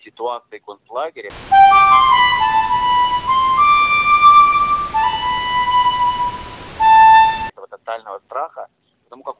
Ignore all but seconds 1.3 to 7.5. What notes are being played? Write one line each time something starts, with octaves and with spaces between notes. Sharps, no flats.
G5
D6
C6
B5
A5
B5
C6
D6
A5
B5
A5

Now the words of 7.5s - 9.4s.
этого тотального страха, потому как